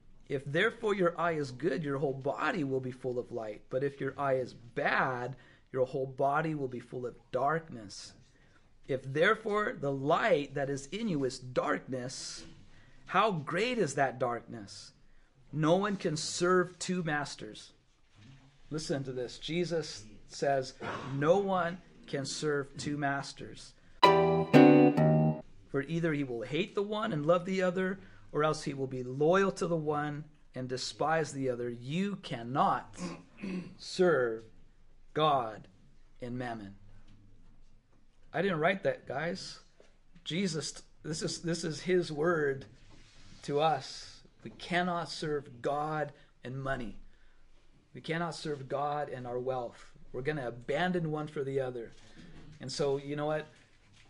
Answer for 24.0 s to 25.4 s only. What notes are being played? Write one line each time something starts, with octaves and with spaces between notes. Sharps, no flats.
E2 G4 D5 B5
D3 B3 C4 D4 F#4
D#2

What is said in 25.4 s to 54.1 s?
For either he will hate the one and love the other, or else he will be loyal to the one and despise the other. You cannot serve God and mammon. I didn't write that, guys. Jesus, this is this is his word to us. We cannot serve God and money. We cannot serve God and our wealth. We're going to abandon one for the other. And so, you know what?